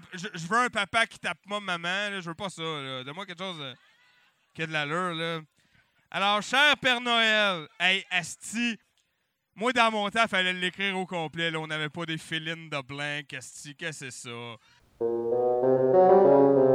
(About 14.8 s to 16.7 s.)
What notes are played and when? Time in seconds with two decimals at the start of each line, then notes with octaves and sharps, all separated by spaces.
15.00 A#2
15.31 B2
15.62 C3
15.78 C3
15.93 F#3
16.09 G3
16.24 C#3
16.56 C3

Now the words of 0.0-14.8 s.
je, je veux un papa qui tape ma maman. je veux pas ça. Donne-moi quelque chose qui a de l'allure. Là. Alors, cher Père Noël, hey, Asti, moi, dans mon temps, il fallait l'écrire au complet. Là. On n'avait pas des filines de blanc. Asti, qu'est-ce que c'est ça?